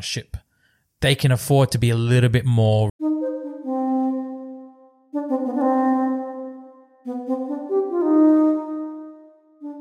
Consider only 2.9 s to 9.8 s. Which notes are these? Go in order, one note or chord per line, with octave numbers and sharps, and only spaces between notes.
D#4
C5
D4
C4
D4
C4
B3
D4
C4
B3
C4
D4
G4
F4
D#4
D4